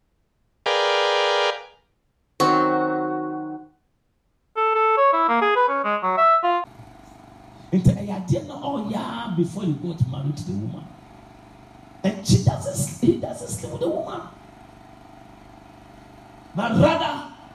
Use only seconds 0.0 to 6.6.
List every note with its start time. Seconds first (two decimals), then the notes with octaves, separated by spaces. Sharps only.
0.66 G#4 A#4 B4 D5 F5 G5
2.40 D#3 F#3 C4 F#4
4.57 A4
4.75 A4
4.97 C#5
5.13 E4
5.29 A#3
5.42 G#4
5.56 B4
5.69 C#4
5.84 G#3
6.03 F#3
6.17 E5
6.43 F4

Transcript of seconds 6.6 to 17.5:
And I didn't know, oh yeah, before you got married to the woman. And she doesn't, he doesn't sleep with the woman. But rather,